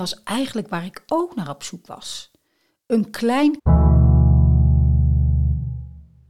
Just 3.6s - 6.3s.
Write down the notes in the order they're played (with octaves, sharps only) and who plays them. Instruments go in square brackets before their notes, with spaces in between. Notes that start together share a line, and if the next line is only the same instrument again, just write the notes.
[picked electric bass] D2 B2 E3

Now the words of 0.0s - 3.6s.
was eigenlijk waar ik ook naar op zoek was. Een klein